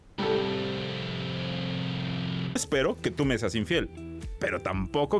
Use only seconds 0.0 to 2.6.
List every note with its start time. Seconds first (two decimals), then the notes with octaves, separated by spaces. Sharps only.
0.18 C2 F2 G3 A4